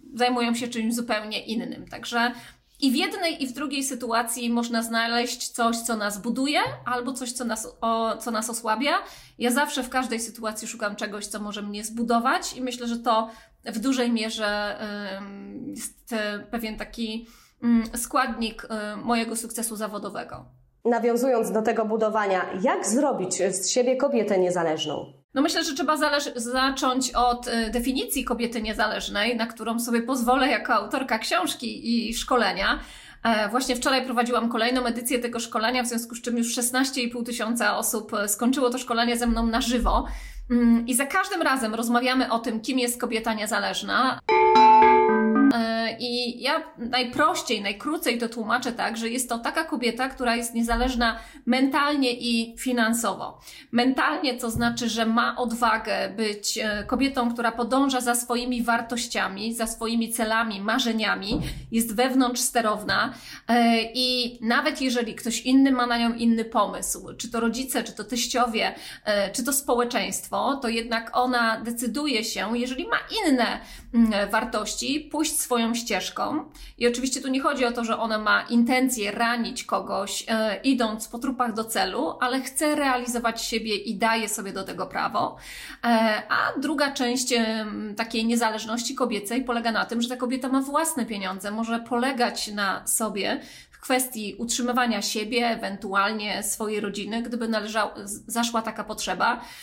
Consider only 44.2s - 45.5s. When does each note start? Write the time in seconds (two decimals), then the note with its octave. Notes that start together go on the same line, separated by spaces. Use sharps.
44.29 F#4 A4 A5
44.55 B3 A5
44.82 F#4 A4
45.09 A3
45.35 C#4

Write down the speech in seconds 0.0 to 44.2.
zajmują się czymś zupełnie innym. Także i w jednej i w drugiej sytuacji można znaleźć coś, co nas buduje, albo coś, co nas, o, co nas osłabia. Ja zawsze w każdej sytuacji szukam czegoś, co może mnie zbudować, i myślę, że to w dużej mierze jest e, pewien taki mm, składnik e, mojego sukcesu zawodowego. Nawiązując do tego budowania, jak zrobić z siebie kobietę niezależną? No myślę, że trzeba zacząć od y, definicji kobiety niezależnej, na którą sobie pozwolę jako autorka książki i szkolenia. E, właśnie wczoraj prowadziłam kolejną edycję tego szkolenia, w związku z czym już 16,5 tysiąca osób e, skończyło to szkolenie ze mną na żywo. Mm, I za każdym razem rozmawiamy o tym, kim jest kobieta niezależna.